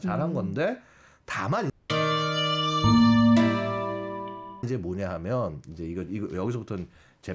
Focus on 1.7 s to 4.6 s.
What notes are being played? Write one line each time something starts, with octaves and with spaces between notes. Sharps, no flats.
D#3 D5
A2 A#3
G3 E4 B5